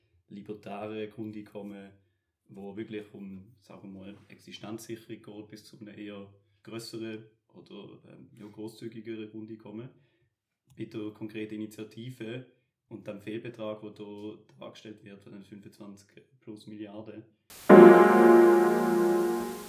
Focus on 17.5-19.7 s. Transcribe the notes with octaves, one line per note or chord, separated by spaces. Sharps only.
F3 F#3 G#3 A#3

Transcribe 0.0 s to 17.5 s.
libertären Grundeinkommen, wo wirklich um, sagen wir mal, Existenzsicherung geht, bis zu einem eher größeren oder ähm, ja, großzügigeren Grundeinkommen. Mit der konkreten Initiative und dem Fehlbetrag, der hier dargestellt wird, von den 25 plus Milliarden,